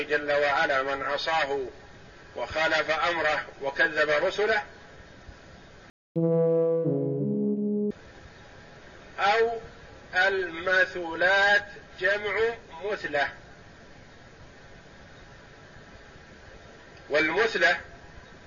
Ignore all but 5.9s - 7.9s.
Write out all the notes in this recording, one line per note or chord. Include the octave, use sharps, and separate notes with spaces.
E3
C#3
G#3
G#3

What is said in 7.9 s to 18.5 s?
أو المثلات جمع مثله. والمثلة